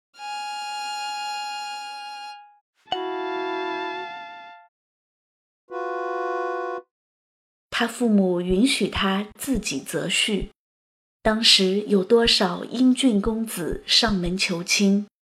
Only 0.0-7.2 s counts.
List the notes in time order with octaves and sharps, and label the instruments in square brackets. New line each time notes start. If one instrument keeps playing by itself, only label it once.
[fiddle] G#5 F6
[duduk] E4 [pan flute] F#4 [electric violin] F5 A5 [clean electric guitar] F#5
[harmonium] F4 F#4 B4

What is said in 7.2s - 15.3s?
她父母允许她自己择婿。当时有多少英俊公子上门求亲，